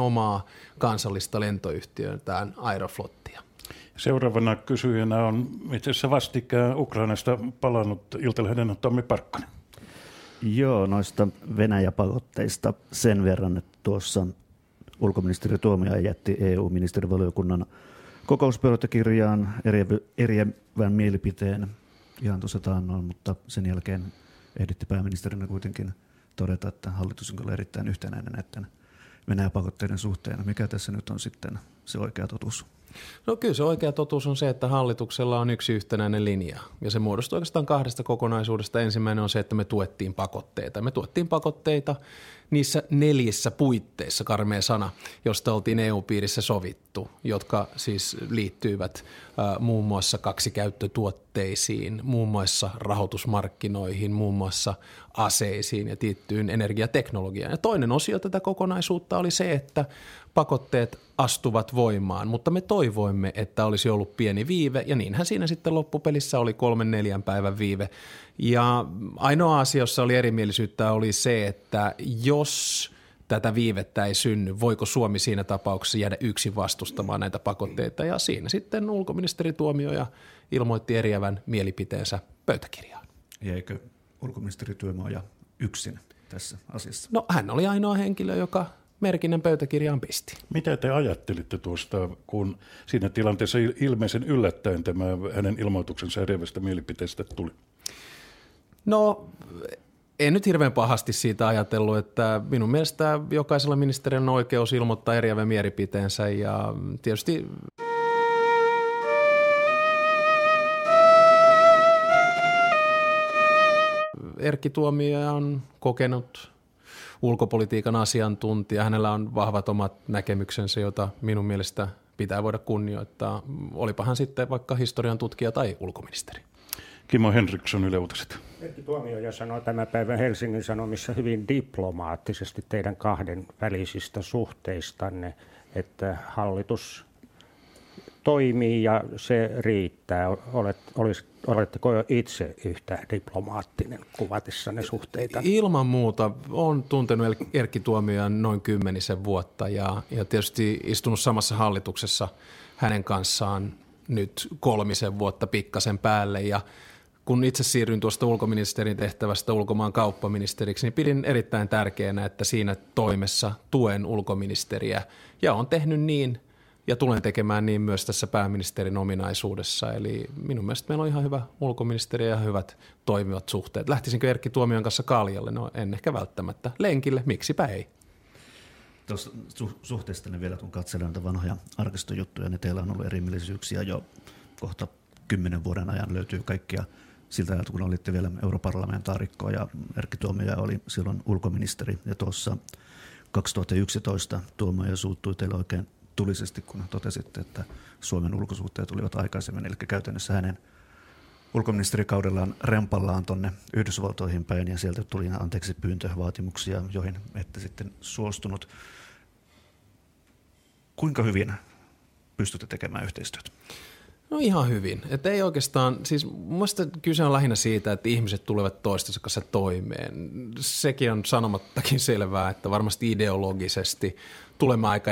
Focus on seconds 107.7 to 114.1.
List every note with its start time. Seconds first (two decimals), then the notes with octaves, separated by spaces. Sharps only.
107.84 A#4
109.06 D5
109.67 D#5
110.89 E5
112.11 F5
112.41 F5
112.72 D#5
113.32 D#5